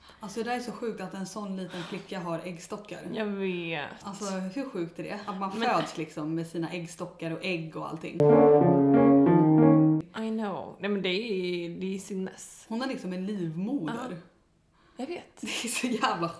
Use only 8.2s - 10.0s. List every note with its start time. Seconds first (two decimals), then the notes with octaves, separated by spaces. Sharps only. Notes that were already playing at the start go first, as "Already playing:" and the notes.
Already playing: D3
8.29 A#3 C#4
8.61 C#3 F3
8.94 A#3 C#4
9.26 D#3 F3
9.58 A#3 C#4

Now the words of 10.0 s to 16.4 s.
I know. Nej men det är, det är sinnes. Hon har liksom en livmoder. Jag vet. Det är så jävla sjukt.